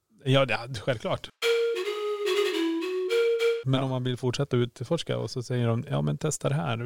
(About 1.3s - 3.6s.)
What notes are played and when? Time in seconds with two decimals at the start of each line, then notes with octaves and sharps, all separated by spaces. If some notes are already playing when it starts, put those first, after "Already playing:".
1.42 A#4
1.75 F#4
1.85 G#4
2.26 F#4
2.36 G#4
2.45 F#4
2.53 E4
2.81 F#4
3.09 A#4
3.39 A#4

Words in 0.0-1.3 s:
Ja, det, självklart.